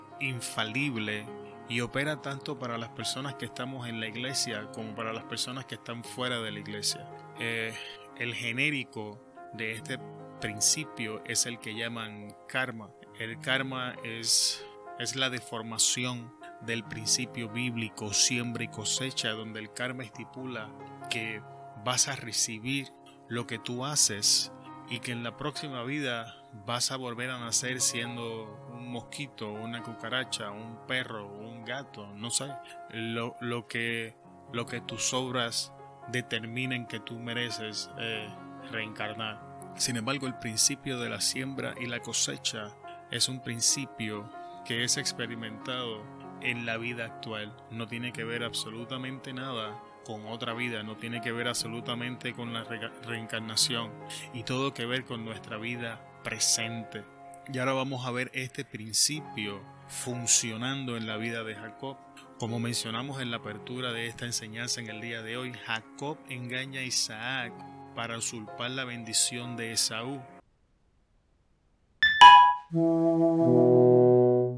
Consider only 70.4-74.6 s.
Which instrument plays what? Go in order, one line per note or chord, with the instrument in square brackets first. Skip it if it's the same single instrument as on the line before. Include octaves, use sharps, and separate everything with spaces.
[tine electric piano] A6
[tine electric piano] G#5 [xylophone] B5
[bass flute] E3
[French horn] B2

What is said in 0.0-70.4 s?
infalible y opera tanto para las personas que estamos en la iglesia como para las personas que están fuera de la iglesia. Eh, el genérico de este principio es el que llaman karma. El karma es, es la deformación del principio bíblico siembra y cosecha, donde el karma estipula que vas a recibir lo que tú haces y que en la próxima vida vas a volver a nacer siendo un mosquito, una cucaracha, un perro, un gato, no sé, lo, lo que, lo que tus obras determinen que tú mereces eh, reencarnar. Sin embargo, el principio de la siembra y la cosecha es un principio que es experimentado en la vida actual. No tiene que ver absolutamente nada con otra vida, no tiene que ver absolutamente con la reencarnación y todo que ver con nuestra vida presente. Y ahora vamos a ver este principio funcionando en la vida de Jacob. Como mencionamos en la apertura de esta enseñanza en el día de hoy, Jacob engaña a Isaac para usurpar la bendición de Esaú.